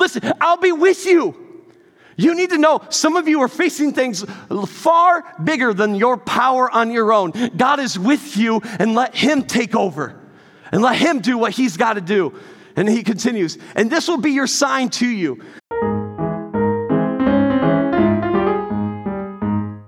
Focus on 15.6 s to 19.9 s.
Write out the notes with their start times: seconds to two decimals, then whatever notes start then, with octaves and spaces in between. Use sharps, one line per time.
15.71 A#4
15.82 G#2 G#4
16.18 E3 G#3
16.54 G#2 A#4
16.89 E3 G#3 C4
17.20 C4
17.26 G#2 C#4
17.50 C4
17.62 E3 G#3 C#4
17.93 F4
17.97 G#2 E4
18.22 F4
18.33 G3 G4
18.46 G#4
18.70 G#2
19.06 G3
19.42 G#2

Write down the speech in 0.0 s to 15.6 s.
Listen, I'll be with you. You need to know some of you are facing things far bigger than your power on your own. God is with you and let Him take over and let Him do what He's got to do. And He continues, and this will be your sign to you